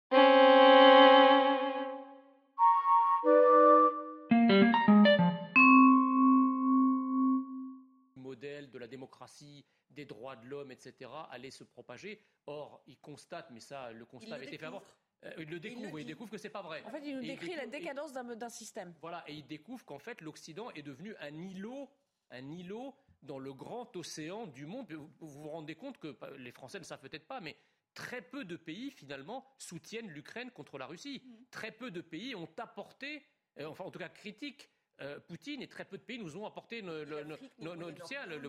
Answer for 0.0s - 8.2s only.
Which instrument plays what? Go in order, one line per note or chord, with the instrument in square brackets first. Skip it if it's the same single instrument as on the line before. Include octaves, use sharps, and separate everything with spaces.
[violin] C4 C#4
[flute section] A#5 C#6
D#4 B4 D5 D6
[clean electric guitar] A#3
G3
A#3
A#5
G#3
D5
F3
[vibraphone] C4 C#6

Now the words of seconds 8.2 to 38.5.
modèle de la démocratie des droits de l'homme, etc., allait se propager. Or, il constate, mais ça, le constat avait été fait avant. Euh, il le découvre, il, découvre que c'est pas vrai. En fait, il nous décrit la décadence d'un système. Voilà, et il découvre qu'en fait, l'Occident est devenu un îlot, un îlot dans le grand océan du monde. Vous vous, rendez compte que les Français ne savent peut-être pas, mais très peu de pays finalement soutiennent l'Ukraine contre la Russie. Mm. Très peu de pays ont apporté, euh, enfin en tout cas critiquent euh, Poutine et très peu de pays nous ont apporté le, le, le,